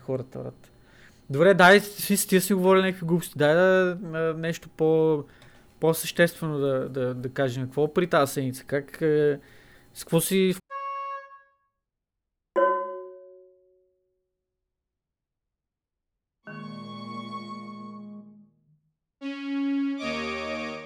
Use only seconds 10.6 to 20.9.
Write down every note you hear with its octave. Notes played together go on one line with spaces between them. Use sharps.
C#5
F#4 C#5
A#2 D#3 G#3 C#6
C#4
D#2 C#5 D#5 D6